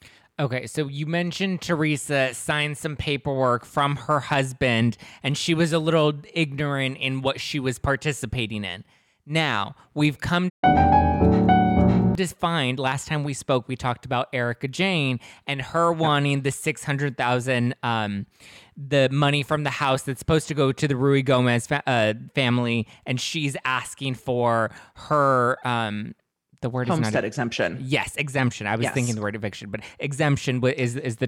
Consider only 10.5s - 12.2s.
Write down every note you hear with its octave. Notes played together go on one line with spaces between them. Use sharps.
E1 D#2 D3 F#5
G5
G#5
A2 F#3 A3 D4
F#5
A#1 A#2 F#3